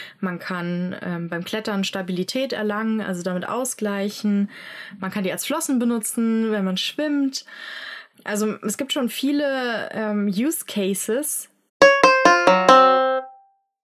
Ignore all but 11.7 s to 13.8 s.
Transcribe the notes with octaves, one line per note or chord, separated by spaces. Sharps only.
C#5
C5
F4
F#3
C4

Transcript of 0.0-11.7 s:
man kann ähm, beim Klettern Stabilität erlangen, also damit ausgleichen. Man kann die als Flossen benutzen, wenn man schwimmt. Also es gibt schon viele ähm, Use Cases,